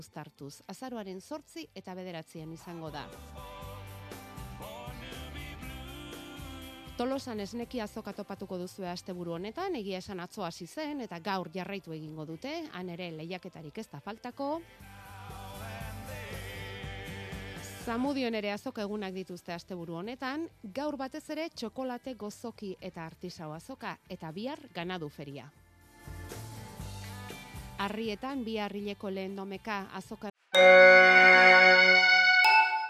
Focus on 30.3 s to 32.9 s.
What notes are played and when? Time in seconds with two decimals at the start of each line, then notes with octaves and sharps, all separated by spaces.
30.55 F#3 C#5 F#5 C7
32.45 A5